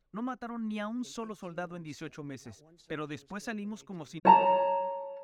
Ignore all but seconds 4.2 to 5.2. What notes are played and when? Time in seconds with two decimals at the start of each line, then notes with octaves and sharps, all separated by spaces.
4.25 C#5 A5 A#5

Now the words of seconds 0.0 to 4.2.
No mataron ni a un solo soldado en 18 meses, pero después salimos como si